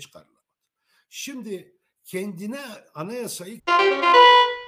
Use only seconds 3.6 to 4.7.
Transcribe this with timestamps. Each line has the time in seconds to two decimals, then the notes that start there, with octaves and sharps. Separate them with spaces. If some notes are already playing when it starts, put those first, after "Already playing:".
3.67 F4
3.79 G4
3.90 C#4
4.02 F4
4.13 B4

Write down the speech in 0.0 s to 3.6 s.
çıkarılamadı. Şimdi kendine anayasayı